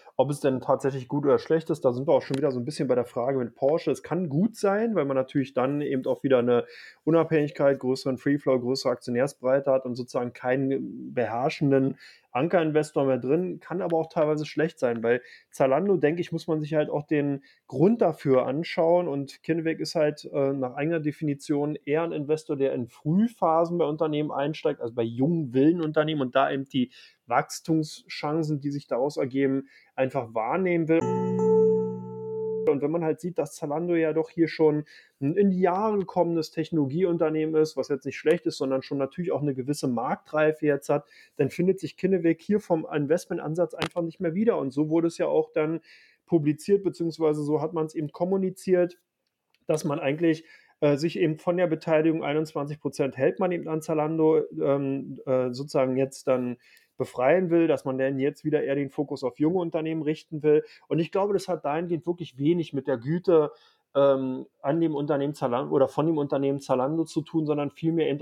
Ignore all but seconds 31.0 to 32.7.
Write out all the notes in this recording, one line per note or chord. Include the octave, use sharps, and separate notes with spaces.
B2 F#3 A4
A4